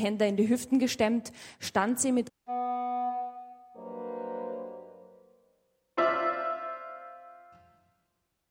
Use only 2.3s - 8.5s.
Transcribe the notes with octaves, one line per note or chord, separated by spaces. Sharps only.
B3
G2 F#3 A#3 B4 C5 D#5
C4 F4 D5 E5